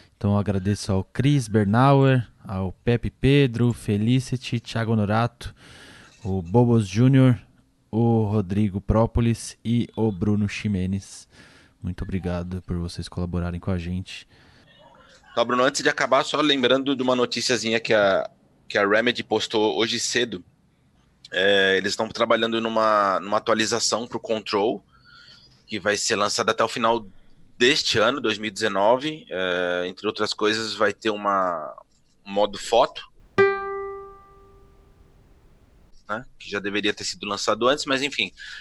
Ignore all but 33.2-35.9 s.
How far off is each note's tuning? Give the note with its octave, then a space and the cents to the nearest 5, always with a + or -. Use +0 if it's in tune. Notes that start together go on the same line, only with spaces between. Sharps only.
G4 +10